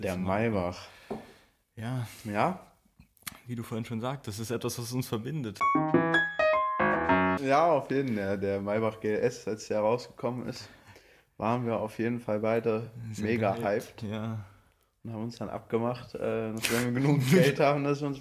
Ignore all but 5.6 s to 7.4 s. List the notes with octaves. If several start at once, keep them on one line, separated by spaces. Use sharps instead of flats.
C#6
D#3
E3
G#6
D#5
C6
G#1
E2
F#2